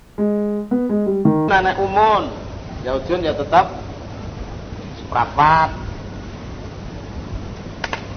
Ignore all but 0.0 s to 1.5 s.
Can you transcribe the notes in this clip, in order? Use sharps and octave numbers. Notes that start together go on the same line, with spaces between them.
G#3
B3
G#3
G3
D#3